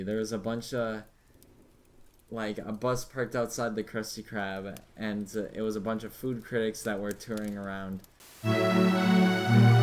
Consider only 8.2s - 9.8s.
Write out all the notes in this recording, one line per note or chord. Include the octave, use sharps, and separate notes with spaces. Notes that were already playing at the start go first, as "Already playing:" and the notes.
A2 F#3 E5
F#5
A#2 G3